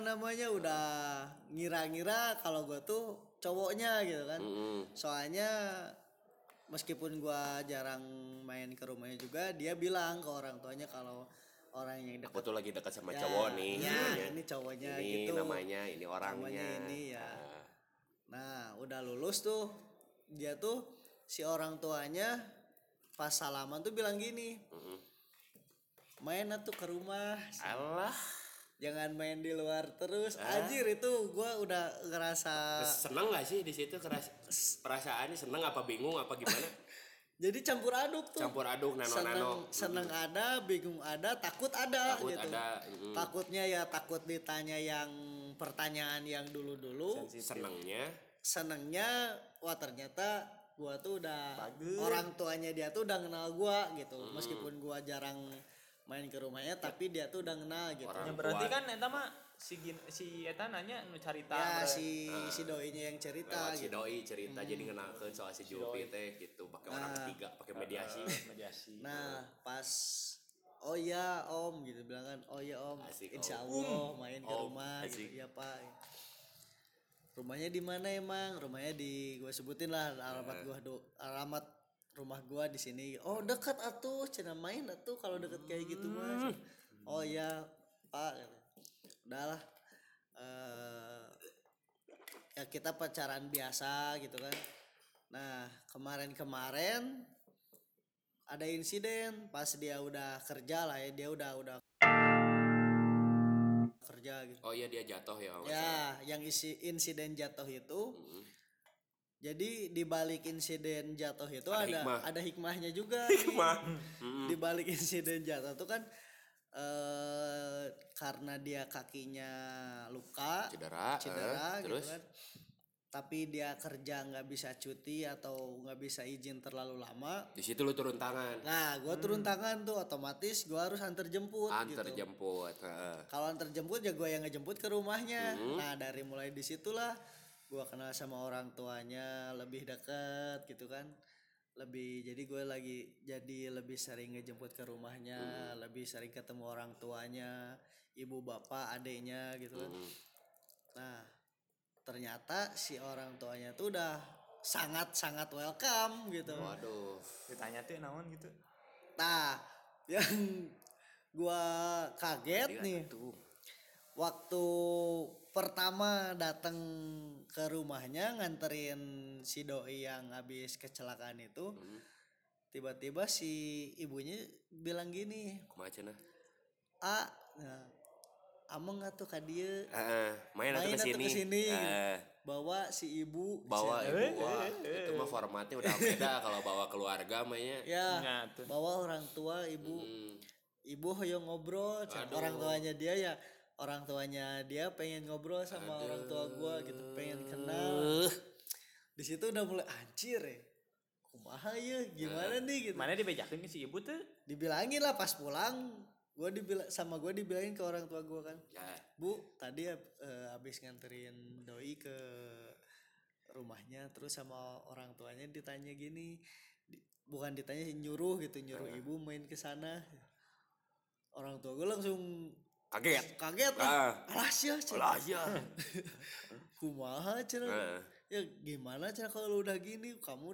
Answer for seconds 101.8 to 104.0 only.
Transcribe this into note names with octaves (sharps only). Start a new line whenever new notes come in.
A#2 D#3 G4 A4 F5